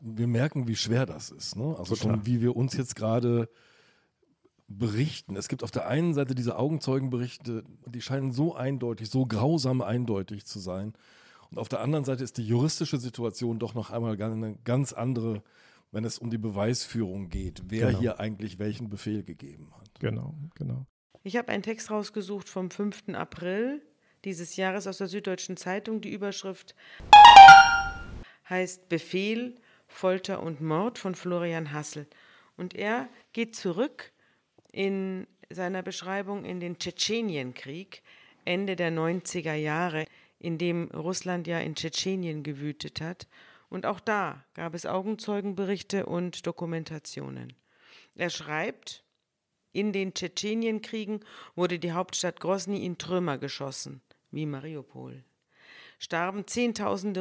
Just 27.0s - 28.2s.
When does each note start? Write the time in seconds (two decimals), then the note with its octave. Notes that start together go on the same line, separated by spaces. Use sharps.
27.13 G#5
27.25 A#5
27.36 G5
27.48 F6